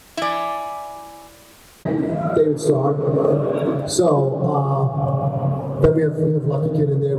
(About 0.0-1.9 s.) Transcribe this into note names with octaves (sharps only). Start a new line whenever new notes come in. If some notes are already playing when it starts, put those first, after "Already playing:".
E4 D5 E5 G#5